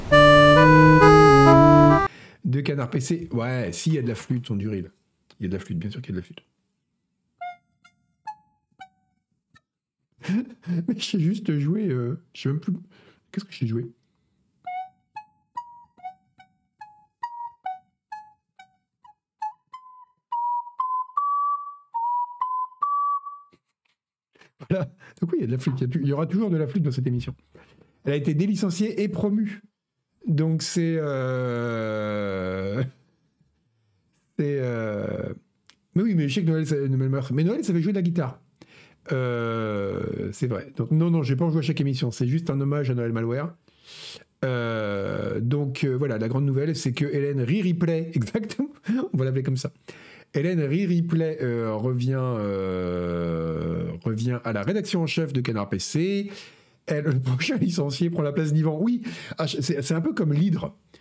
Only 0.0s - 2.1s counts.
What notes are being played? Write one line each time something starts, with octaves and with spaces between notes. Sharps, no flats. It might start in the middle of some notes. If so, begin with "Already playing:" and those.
D3 D5
D#3 B4
D#3 G#4
C#3
E4
D3
G4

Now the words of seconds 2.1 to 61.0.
de Canard PC. Ouais, s'il y a de la flûte, on dirait. Il y a de la flûte, bien sûr qu'il y a de la flûte. Mais j'ai juste joué. Euh, je sais même plus. Qu'est-ce que j'ai joué? Il y a de la flûte. Il y aura toujours de la flûte dans cette émission. Elle a été délicenciée et promue. Donc c'est. Euh... C'est. Euh... Mais oui, mais je sais que Noël, ça, Mais Noël, ça fait jouer de la guitare. Euh, c'est vrai. Donc non, non, j'ai pas en joué à chaque émission. C'est juste un hommage à Noël Malware. Donc voilà, la grande nouvelle, c'est que Hélène Ririplay, exactement, on va l'appeler comme ça. Hélène Ririplay revient, revient à la rédaction en chef de Canard PC. Elle, le prochain licencié prend la place d'Ivan. Oui, ah, c'est un peu comme l'hydre.